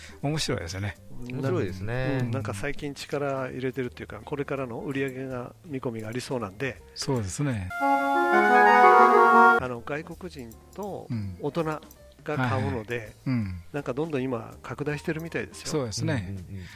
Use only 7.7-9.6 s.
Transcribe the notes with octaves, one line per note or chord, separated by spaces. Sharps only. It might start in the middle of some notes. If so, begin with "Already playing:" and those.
Already playing: F5
C#4
C#4
F4
G#3 F#5
F#5
B3
G#5
B3 A#5
F#5
F#4 G#4
A#4
A#3 G#4
G#4
F#4 A#4
A#3 A#4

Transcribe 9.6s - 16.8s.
あの外国人とうん大人が買うので、うん。なんかどんどん今拡大してるみたいですよ。そうですね。